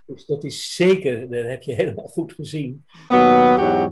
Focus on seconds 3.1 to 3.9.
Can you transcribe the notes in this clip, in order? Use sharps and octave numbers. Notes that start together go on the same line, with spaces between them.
D#2 F#3 B3
E2 G#2 F#3 F#4 G4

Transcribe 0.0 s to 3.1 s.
Dus dat is zeker, dat heb je helemaal goed gezien.